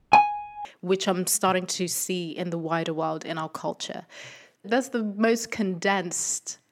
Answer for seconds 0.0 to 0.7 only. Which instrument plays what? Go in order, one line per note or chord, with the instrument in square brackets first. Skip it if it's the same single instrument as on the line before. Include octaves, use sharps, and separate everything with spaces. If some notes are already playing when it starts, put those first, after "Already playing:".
[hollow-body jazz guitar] G#5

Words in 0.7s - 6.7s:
which I'm starting to see in the wider world in our culture. That's the most condensed